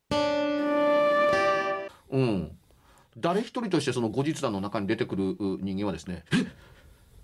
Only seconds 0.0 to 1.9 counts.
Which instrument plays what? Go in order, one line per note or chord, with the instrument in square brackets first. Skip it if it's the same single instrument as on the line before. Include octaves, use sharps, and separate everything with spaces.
[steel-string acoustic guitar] C#4 D4
[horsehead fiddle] D5
[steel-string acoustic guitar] E4 G4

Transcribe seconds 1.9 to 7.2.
うん。誰一人としてその後日談の中に出てくるう人間はですね、え